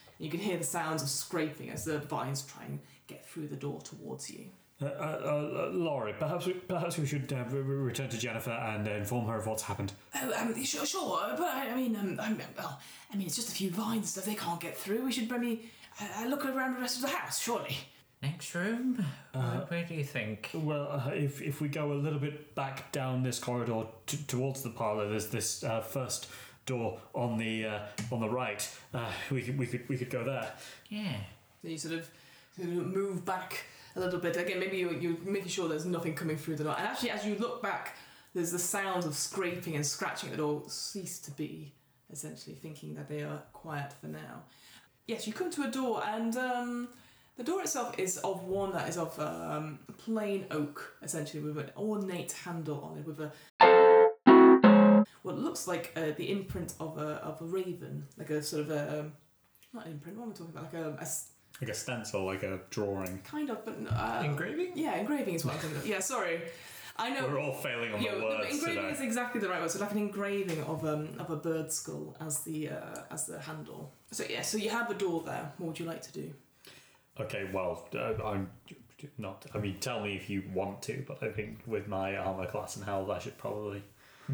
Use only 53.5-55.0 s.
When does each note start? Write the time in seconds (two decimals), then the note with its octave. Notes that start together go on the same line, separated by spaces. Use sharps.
53.61 A4 C5 F5 A5
54.27 C4 E4 F#4
54.64 G#3 C5 C#5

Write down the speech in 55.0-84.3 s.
what looks like uh, the imprint of a of a raven, like a sort of a um, not an imprint. What am I talking about? Like a, a s- Like a stencil, like a drawing. kind of, but uh, Engraving? yeah, engraving is what I'm thinking of. Yeah, sorry. I know. We're all failing on Yeah, the no, words engraving today. is exactly the right word. So like an engraving of um of a bird skull as the uh, as the handle. So yeah, so you have a door there. What would you like to do? Okay, well, uh, I'm not. I mean, tell me if you want to, but I think with my armor class and health, I should probably.